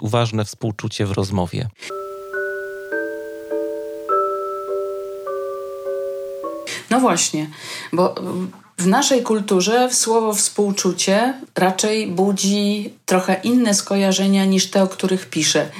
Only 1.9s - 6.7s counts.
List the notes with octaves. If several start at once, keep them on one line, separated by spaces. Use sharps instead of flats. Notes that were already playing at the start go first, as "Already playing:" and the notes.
Already playing: G4 D5 E6
G4 D5 F#6
E4 A4 D5 G6
E4 A4 D5
G4 B4 D5 E6
G4 B4 D5
G4 C#5 D6
G4 C#5
E4 B4 D5 C#6